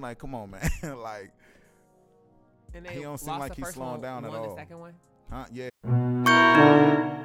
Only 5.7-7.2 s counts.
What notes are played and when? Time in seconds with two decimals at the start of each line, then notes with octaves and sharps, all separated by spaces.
5.86 B2
6.26 E4 A#4 C#6 G6 C#7
6.55 D3 D#4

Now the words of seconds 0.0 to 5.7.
Like come on, man. like and he don't seem like he's slowing one, down at all. The second one. Huh? Yeah,